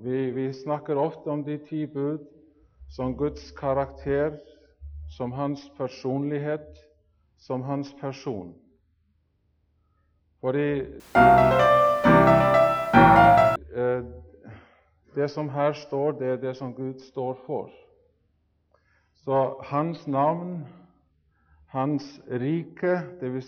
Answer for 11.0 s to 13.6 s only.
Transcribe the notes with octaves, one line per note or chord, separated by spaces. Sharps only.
C2 B2 F5
E5
C5
D5
C2 C3 E3 D5
E5
D5
E5
B1 A2 E3 G5
F5
E5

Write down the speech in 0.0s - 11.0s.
Vi, vi snakker ofte om de ti bud som Guds karakter, som hans personlighet, som hans person. Fordi